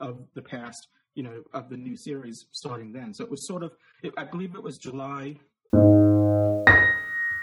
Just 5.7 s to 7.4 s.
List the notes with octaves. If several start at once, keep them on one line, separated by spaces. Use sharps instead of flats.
G#2
A#6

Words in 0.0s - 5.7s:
of the past, you know, of the new series starting then. So it was sort of, it, I believe it was July,